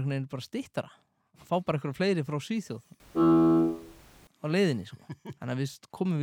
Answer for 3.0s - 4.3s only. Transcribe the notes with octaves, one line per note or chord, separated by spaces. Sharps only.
E2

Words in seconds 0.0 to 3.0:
einhvern veginn bara stittara að fá bara einhverja fleiri frá Svíþjóð